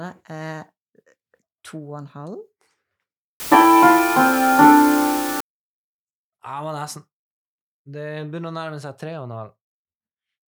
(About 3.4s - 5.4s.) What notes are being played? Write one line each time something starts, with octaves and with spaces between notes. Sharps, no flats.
E4 A4 D5 G5
F4
C4
D4 A4